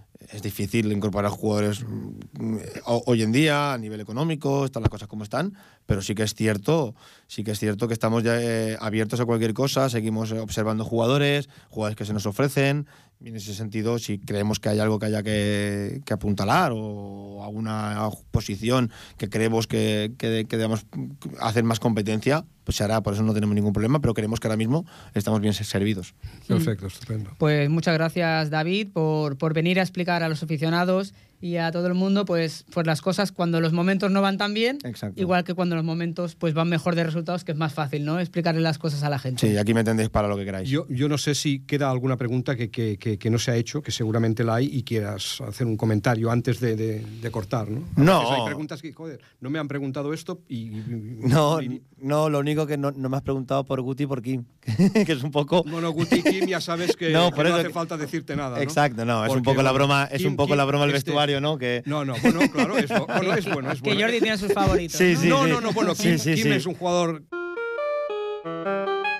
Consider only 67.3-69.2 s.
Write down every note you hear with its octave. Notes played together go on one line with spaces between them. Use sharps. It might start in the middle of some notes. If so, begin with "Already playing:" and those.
F4
A#4
D5
G#4
E3
G3
G4
G#5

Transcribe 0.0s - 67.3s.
Es difícil incorporar jugadores mm, ho- hoy en día a nivel económico, están las cosas como están, pero sí que es cierto, sí que es cierto que estamos ya eh, abiertos a cualquier cosa, seguimos observando jugadores, jugadores que se nos ofrecen, y en ese sentido, si creemos que hay algo que haya que, que apuntalar o alguna posición que creemos que, que, que debamos hacer más competencia, pues se hará, por eso no tenemos ningún problema, pero creemos que ahora mismo estamos bien servidos. Perfecto, estupendo. Pues muchas gracias, David, por, por venir a explicar a los aficionados y a todo el mundo, pues, pues las cosas cuando los momentos no van tan bien, Exacto. igual que cuando los momentos pues van mejor de resultados, que es más fácil, ¿no? Explicarle las cosas a la gente. Sí, aquí me entendéis para lo que queráis. Yo, yo no sé si queda alguna pregunta que, que- que- que no se ha hecho, que seguramente la hay, y quieras hacer un comentario antes de, de- de cortar, ¿no? No. veces Hay preguntas que, joder, no me han preguntado esto y... No, y- no, lo único que no, no me has preguntado por Guti y por Kim, que es un poco... Bueno, Guti y Kim ya sabes que No, hace que- falta decirte nada. ¿no? Exacto, no, es un poco la broma, es Kim- un poco Kim, la broma del este- vestuario, ¿no? Que No, no, bueno, claro, es, bu- bueno, es bueno, es Que bueno. Jordi tiene sus favoritos. Sí, ¿no? sí. no, no, no, bueno, Kim, Sí, sí, Kim sí. es un jugador